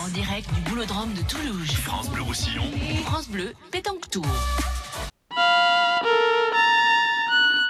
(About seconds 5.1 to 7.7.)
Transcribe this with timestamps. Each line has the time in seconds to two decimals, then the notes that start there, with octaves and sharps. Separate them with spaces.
5.34 F5 B5
6.04 A4 A#4
6.54 A#5 A6
7.29 F#6